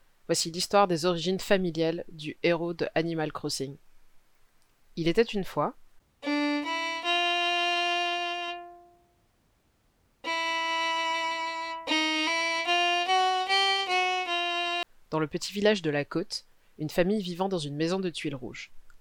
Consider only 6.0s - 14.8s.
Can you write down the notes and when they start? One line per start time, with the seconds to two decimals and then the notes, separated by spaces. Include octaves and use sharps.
6.24 D4
6.65 E4
7.05 F4
10.26 E4
11.87 D#4
12.27 E4
12.67 F4
13.08 F#4
13.48 G4
13.88 F#4
14.28 F4